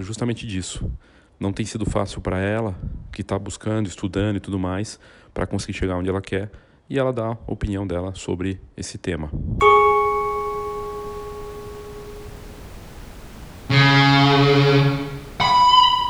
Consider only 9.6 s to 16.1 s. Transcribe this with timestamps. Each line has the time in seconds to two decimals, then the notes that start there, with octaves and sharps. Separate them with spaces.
9.61 G#4 C#6
13.70 C#3
15.41 B5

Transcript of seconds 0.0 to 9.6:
justamente disso. Não tem sido fácil para ela, que está buscando, estudando e tudo mais, para conseguir chegar onde ela quer, e ela dá a opinião dela sobre esse tema.